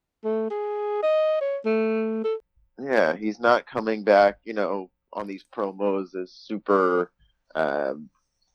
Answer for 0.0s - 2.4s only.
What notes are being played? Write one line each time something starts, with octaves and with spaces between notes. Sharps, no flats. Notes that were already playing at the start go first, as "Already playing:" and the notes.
A3
G#4
D#5
C#5
A3
A4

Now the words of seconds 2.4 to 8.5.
yeah, he's not coming back, you know, on these promos as super um,